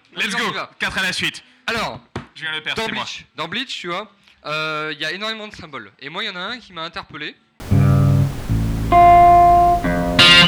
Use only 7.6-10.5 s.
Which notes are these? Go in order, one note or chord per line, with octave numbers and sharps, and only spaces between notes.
G2 C#3
A1
F4
F2
F3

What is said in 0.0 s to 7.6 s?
Let's go. va. 4 à la suite. Alors, Julien Lepers, dans c'est moi. Bleach, dans Bleach, tu vois, euh, il y a énormément de symboles. Et moi, il y en a un qui m'a interpellé.